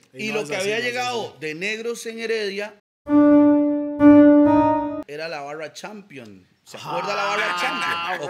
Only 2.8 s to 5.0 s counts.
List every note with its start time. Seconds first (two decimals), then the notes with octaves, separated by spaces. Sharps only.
3.08 D4
4.00 D4
4.46 D#4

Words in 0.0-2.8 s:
Y Y, no lo es que así, había no es llegado de negros en Heredia